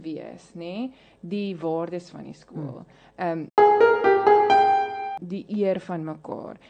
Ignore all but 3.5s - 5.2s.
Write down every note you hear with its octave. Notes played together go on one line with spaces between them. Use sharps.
G#4
A#4
G4
G#4
G5